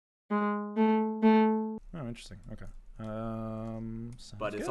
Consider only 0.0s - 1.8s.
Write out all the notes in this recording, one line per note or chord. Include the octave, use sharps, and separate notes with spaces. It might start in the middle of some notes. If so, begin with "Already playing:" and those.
G#3
A3
A3